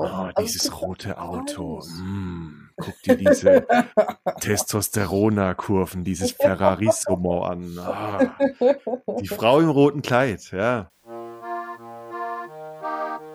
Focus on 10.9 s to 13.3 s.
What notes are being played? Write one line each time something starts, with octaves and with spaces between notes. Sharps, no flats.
A#2
A#3 F4
A#2
A#3 F4
D#3
A#3 D#4 G4
D#3